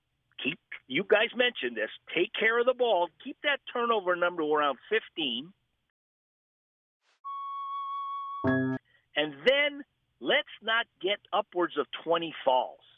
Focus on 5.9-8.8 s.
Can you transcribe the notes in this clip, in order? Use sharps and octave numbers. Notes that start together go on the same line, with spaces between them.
C#6
C3 G#6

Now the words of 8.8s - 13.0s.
and then let's not get upwards of 20 falls.